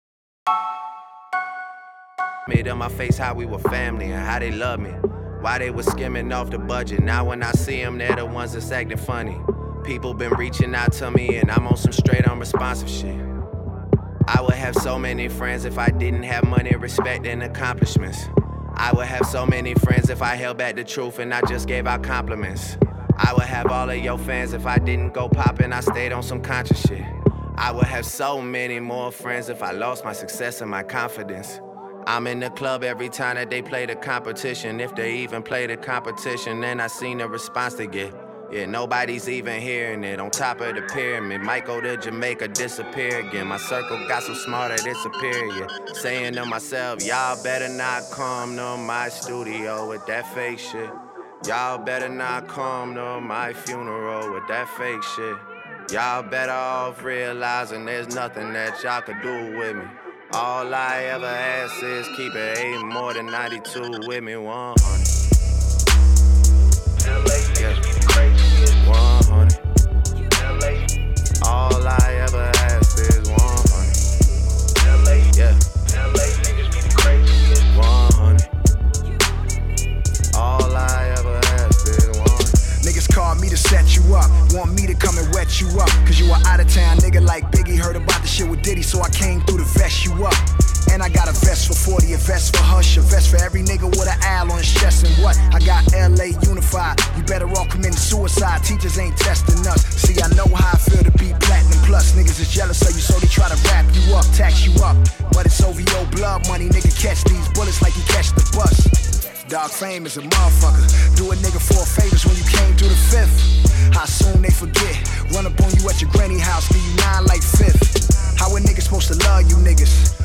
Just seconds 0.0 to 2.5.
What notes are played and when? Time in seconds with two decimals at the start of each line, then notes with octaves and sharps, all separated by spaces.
0.47 F#5 A5 C#6 E6
1.33 F#5 C#6 F#6
2.18 F#5 C#6 F#6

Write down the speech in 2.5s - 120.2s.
me to my face how we were family and how they love me. Why they was skimming off the budget. Now when I see them, they're the ones that's acting funny. People been reaching out to me and I'm on some straight unresponsive shit. I would have so many friends if I didn't have money, respect, and accomplishments. I would have so many friends if I held back the truth and I just gave out compliments. I would have all of your fans if I didn't go poppin', I stayed on some conscious shit. I would have so many more friends if I lost my success and my confidence. I'm in the club every time that they play the competition. If they even play the competition, then I seen the response they get. Yeah, nobody's even hearing it. On top of the pyramid, might go to Jamaica, disappear again. My circle got so smart that it's superior. Saying to myself, y'all better not come to my studio with that fake shit. Y'all better not come to my funeral with that fake shit. Y'all better off realizing there's nothing that y'all could do with me. All I ever ask is keep it eight more than 92 with me, 100. Up, want me to come and wet you up. Cause you a out of town nigga like Biggie heard about the shit with Diddy, so I came through to vest you up. And I got a vest for 40, a vest for Hush, a vest for every nigga with an owl on his chest. And what? I got LA unified. You better all committing suicide. Teachers ain't testing us. See, I know how I feel to be platinum plus. Niggas is jealous of you, so they try to wrap you up, tax you up. But it's OVO blood money, nigga. Catch these bullets like you catch the bus. Dog fame is a motherfucker. Do a nigga four favors when you came through the fifth. How soon they forget? Run up on you at your granny house, give you nine like fifth. How a nigga supposed to love you niggas?